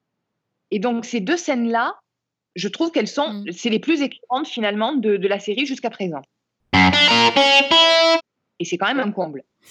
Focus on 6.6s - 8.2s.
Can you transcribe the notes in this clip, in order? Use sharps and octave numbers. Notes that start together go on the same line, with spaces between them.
F#2
D4
F4 A#4
C#4
E4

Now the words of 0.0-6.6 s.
Et donc, ces deux scènes-là, je trouve qu'elles sont, Mm. c'est les plus éclairantes finalement de, de la série jusqu'à présent.